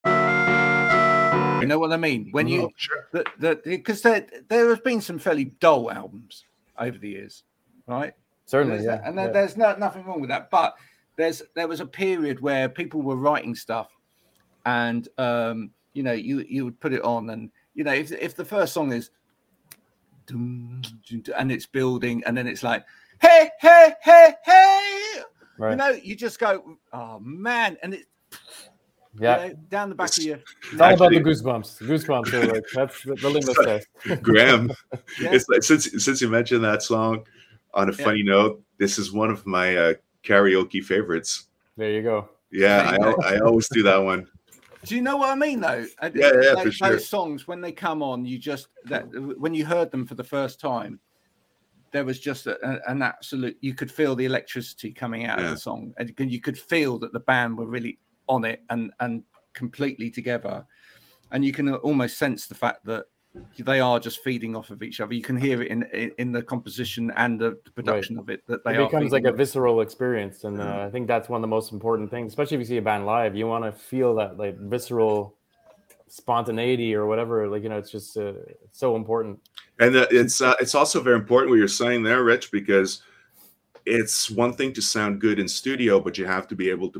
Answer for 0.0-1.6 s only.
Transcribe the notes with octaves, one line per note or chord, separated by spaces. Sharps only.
D3 F#3 A#3 E5
F5
D3 F#3 A#3
D3 F#3 A#3 E5
D3 F#3 A#3 B4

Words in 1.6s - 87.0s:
You know what I mean? When you Oh, sure. because there there have been some fairly dull albums over the years, right? Certainly, yeah. and there- yeah. there's no, nothing wrong with that. But there's there was a period where people were writing stuff, and um, you know you you would put it on, and you know if if the first song is, and it's building, and then it's like hey hey hey hey, Right. you know you just go oh man, and it yeah. you know, down the back of your It's all about the goosebumps. Goosebumps are like that's the, the litmus test. Graham, Yeah. it's like since since you mentioned that song, on a Yeah. funny note, this is one of my uh, karaoke favorites. There you go. Yeah, I, I always do that one. Do you know what I mean, though? Uh, Yeah, yeah, those, for sure. those songs when they come on, you just that when you heard them for the first time, there was just a, an absolute. You could feel the electricity coming out of the song, and you could- you could feel that the band were really on it and and completely together, and you can almost sense the fact that they are just feeding off of each other. You can hear it in in, in the composition and the, the production of it that they it are becomes like a visceral experience, and Yeah. uh, I think that's one of the most important things. Especially if you see a band live, you want to feel that like visceral spontaneity or whatever. Like you know, it's just uh, it's so important. And uh, it's uh, it's also very important what you're saying there, Rich, because it's one thing to sound good in studio, but you have to be able to